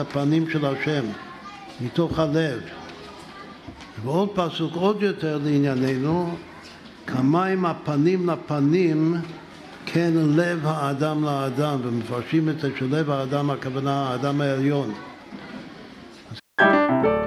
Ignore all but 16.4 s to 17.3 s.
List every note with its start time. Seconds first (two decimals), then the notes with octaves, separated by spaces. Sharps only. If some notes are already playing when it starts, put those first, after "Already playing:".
16.59 G3 D#4 E4 G4 G6 G#6
16.73 D4
16.89 C3 E4
17.02 D1 A4 D5